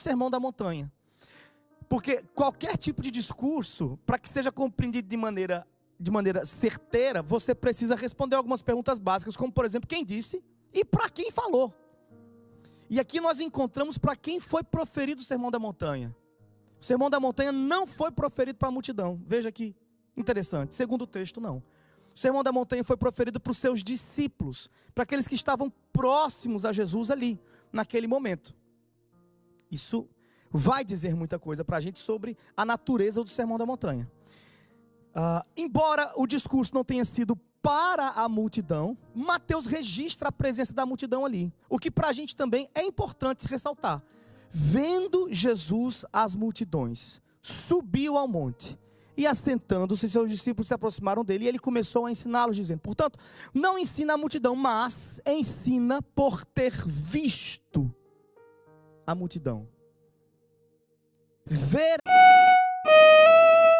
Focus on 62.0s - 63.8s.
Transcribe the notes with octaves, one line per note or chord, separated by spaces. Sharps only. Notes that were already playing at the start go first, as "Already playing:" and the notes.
F#5
D#5
E5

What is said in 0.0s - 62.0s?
sermão da montanha. Porque qualquer tipo de discurso, para que seja compreendido de maneira, de maneira certeira, você precisa responder algumas perguntas básicas, como por exemplo, quem disse e para quem falou. E aqui nós encontramos para quem foi proferido o sermão da montanha. O sermão da montanha não foi proferido para a multidão. Veja que interessante. Segundo o texto, não. O sermão da montanha foi proferido para os seus discípulos, para aqueles que estavam próximos a Jesus ali, naquele momento. Isso vai dizer muita coisa para a gente sobre a natureza do sermão da montanha. Uh, embora o discurso não tenha sido para a multidão, Mateus registra a presença da multidão ali. O que para a gente também é importante ressaltar. Vendo Jesus as multidões, subiu ao monte e assentando-se, seus discípulos se aproximaram dele e ele começou a ensiná-los, dizendo: Portanto, não ensina a multidão, mas ensina por ter visto a multidão. Ver